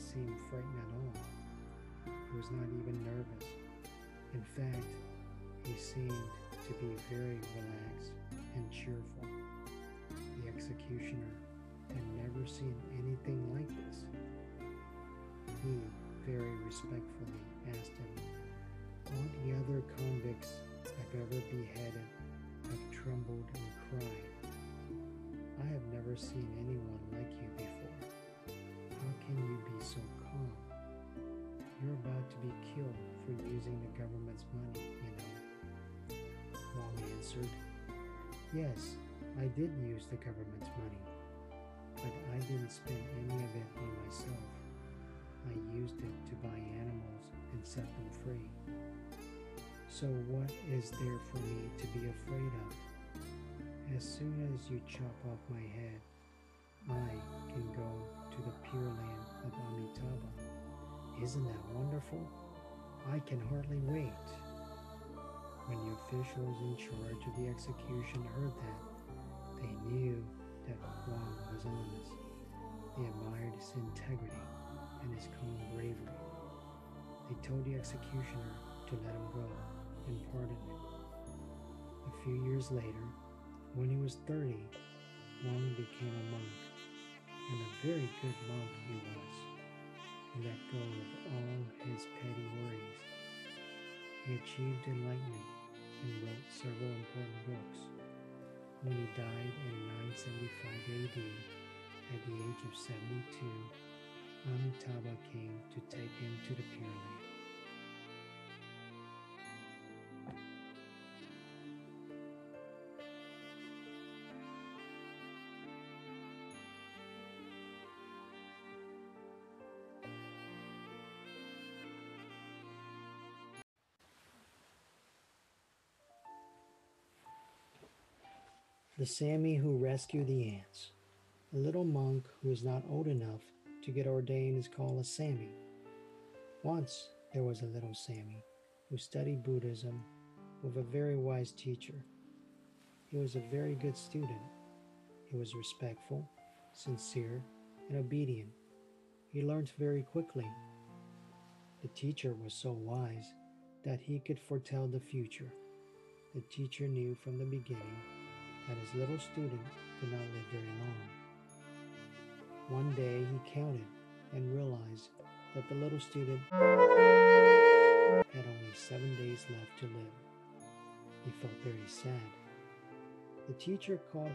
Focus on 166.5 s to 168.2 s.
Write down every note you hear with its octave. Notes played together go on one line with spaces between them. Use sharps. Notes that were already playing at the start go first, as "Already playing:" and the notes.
Already playing: F#3
A2 C5
B4
B4
F#3 A#4
A2
A2
F#3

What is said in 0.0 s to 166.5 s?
seem frightened at all. He was not even nervous. In fact, he seemed to be very relaxed and cheerful. The executioner had never seen anything like this. He very respectfully asked him, All the other convicts I've ever beheaded have trembled and cried. Never seen anyone like you before. How can you be so calm? You're about to be killed for using the government's money, you know. Wang answered, Yes, I did use the government's money, but I didn't spend any of it on myself. I used it to buy animals and set them free. So, what is there for me to be afraid of? As soon as you chop off my head, I can go to the Pure Land of Amitabha. Isn't that wonderful? I can hardly wait. When the officials in charge of the execution heard that, they knew that Wang was honest. They admired his integrity and his calm bravery. They told the executioner to let him go and pardon him. A few years later, when he was 30, Wang became a monk, and a very good monk he was. He let go of all his petty worries. He achieved enlightenment and wrote several important books. When he died in 975 AD, at the age of 72, Amitabha came to take him to the Pure The Sammy who rescued the ants. A little monk who is not old enough to get ordained is called a Sammy. Once there was a little Sammy who studied Buddhism with a very wise teacher. He was a very good student. He was respectful, sincere, and obedient. He learned very quickly. The teacher was so wise that he could foretell the future. The teacher knew from the beginning that his little student could not live very long. One day he counted and realized that the little student